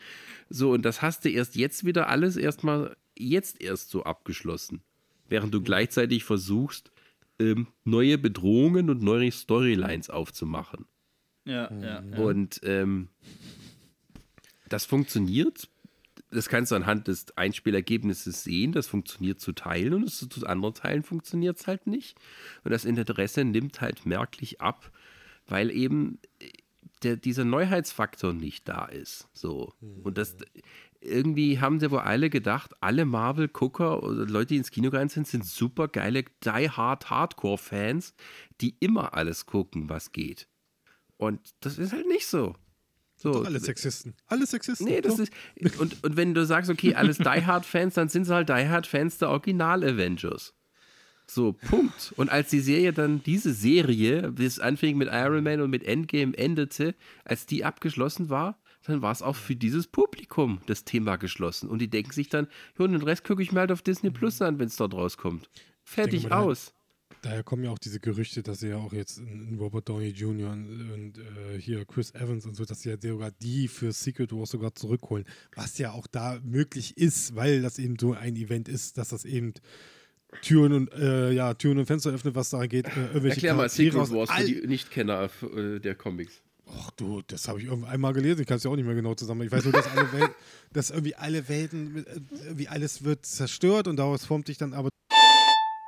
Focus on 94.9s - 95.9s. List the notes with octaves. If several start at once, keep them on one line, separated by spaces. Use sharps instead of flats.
A5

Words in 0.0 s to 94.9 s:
So, und das hast du erst jetzt wieder alles erstmal jetzt erst so abgeschlossen. Während du gleichzeitig versuchst, ähm, neue Bedrohungen und neue Storylines aufzumachen. Ja, ja, ja. Und ähm, das funktioniert. Das kannst du anhand des Einspielergebnisses sehen. Das funktioniert zu Teilen und es, zu anderen Teilen funktioniert es halt nicht. Und das Interesse nimmt halt merklich ab, weil eben der, dieser Neuheitsfaktor nicht da ist. So. Und das irgendwie haben sie wohl alle gedacht, alle Marvel-Gucker oder Leute, die ins Kino rein sind, sind super geile Die-Hard-Hardcore-Fans, die immer alles gucken, was geht. Und das ist halt nicht so. So, Doch alle Sexisten. Alle Sexisten. Nee, das Doch. ist. Und, und wenn du sagst, okay, alles Die Hard-Fans, dann sind sie halt Die Hard-Fans der Original-Avengers. So, Punkt. Und als die Serie dann, diese Serie, bis anfing mit Iron Man und mit Endgame endete, als die abgeschlossen war, dann war es auch für dieses Publikum das Thema geschlossen. Und die denken sich dann, ja, und den Rest gucke ich mir halt auf Disney Plus an, wenn es dort rauskommt. Fertig aus. Daher kommen ja auch diese Gerüchte, dass sie ja auch jetzt in Robert Downey Jr. und, und äh, hier Chris Evans und so, dass sie ja sogar die für Secret Wars sogar zurückholen. Was ja auch da möglich ist, weil das eben so ein Event ist, dass das eben Türen und äh, ja, Türen und Fenster öffnet, was da geht. Äh, Erklär mal Secret Wars für die Nichtkenner äh, der Comics. Ach du, das habe ich irgendwann einmal gelesen. Ich kann es ja auch nicht mehr genau zusammen. Ich weiß nur, dass alle Welt, dass irgendwie alle Welten, äh, irgendwie alles wird zerstört und daraus formt sich dann aber